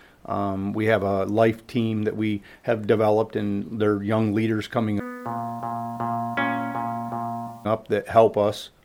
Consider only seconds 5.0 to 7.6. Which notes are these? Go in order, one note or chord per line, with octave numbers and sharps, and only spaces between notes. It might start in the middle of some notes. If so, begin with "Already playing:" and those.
Already playing: B3
A#2
A#2
A#2
A#2 C#4
A#2
A#2